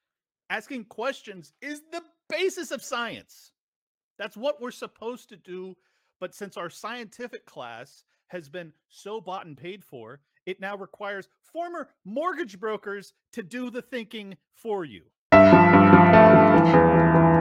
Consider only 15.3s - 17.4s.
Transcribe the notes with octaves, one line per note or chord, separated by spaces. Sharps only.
G2 E5
F3
G2
F3
A3
F3
E3
E2
E3
E3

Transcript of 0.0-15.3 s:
Asking questions is the basis of science. That's what we're supposed to do. But since our scientific class has been so bought and paid for, it now requires former mortgage brokers to do the thinking for you,